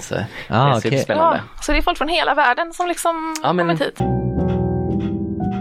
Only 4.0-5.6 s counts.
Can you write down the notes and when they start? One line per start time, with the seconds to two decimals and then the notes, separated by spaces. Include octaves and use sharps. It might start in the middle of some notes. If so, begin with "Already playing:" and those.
Already playing: C2 B2 F#3 G5
4.36 E2 B2 F#3
4.88 G#2 E3 G3
5.40 A#2 G3 F#5